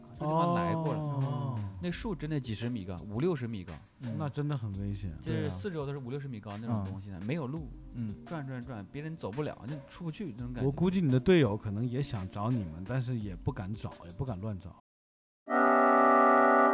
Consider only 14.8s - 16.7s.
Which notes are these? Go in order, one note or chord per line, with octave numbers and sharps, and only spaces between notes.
B3 C#4 D4 G4 D#5 E5